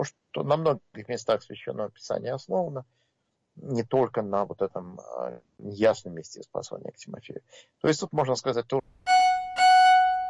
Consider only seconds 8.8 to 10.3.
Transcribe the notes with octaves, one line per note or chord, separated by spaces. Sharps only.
F#5
F#5